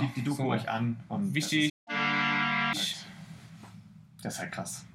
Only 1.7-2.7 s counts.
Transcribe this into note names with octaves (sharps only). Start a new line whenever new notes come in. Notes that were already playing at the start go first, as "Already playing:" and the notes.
D3 G3 A#3 D4